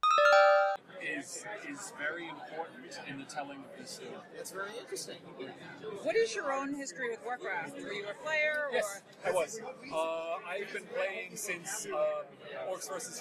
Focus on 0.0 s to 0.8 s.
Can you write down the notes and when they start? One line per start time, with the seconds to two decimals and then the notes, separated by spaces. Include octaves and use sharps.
0.03 D#6
0.11 E6
0.18 D5
0.25 F6
0.33 G5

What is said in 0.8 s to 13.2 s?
is is very important in the telling of this story. That's very interesting. What is your own history with Warcraft? Were you a player? Or? Yes, I was. Uh, I've been playing since um, Orcs vs.